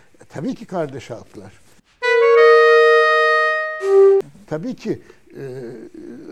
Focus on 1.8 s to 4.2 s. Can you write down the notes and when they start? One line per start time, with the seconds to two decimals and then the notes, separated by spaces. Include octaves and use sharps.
2.03 A#4 B4
2.21 C#5
2.37 D#5
3.82 G4